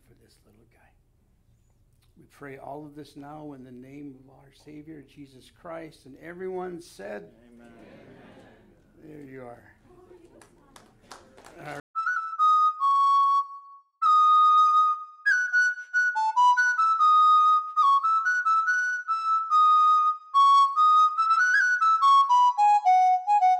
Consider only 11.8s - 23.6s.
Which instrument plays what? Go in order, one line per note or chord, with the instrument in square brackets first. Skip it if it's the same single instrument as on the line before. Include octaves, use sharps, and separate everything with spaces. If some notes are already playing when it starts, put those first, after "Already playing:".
[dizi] E6
F#6
E6
D#6
C#6
E6
D#6
G#6
F#6
F#6
F#6
A5
B5
F#6
E6
D#6
D#6
C#6
E6
F#6
E6
F#6
E6
D#6
C#6
D#6
E6
E6
F#6
G#6
F#6
E6
C#6
B5
G#5
F#5
G#5
F#5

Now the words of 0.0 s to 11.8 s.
for this little guy. We pray all of this now in the name of our Savior, Jesus Christ. And everyone said, Amen. There you are. All